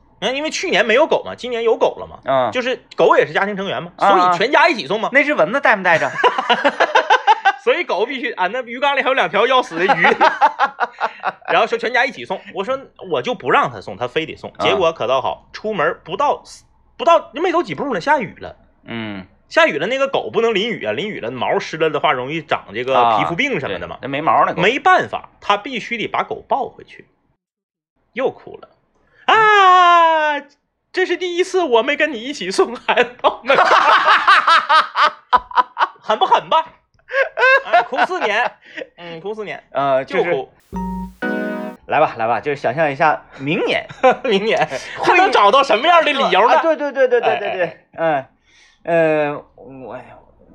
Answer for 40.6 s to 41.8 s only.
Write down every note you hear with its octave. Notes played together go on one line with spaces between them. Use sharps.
A1 F#3 A#5
F#3 G#3 B3 D#4 F#6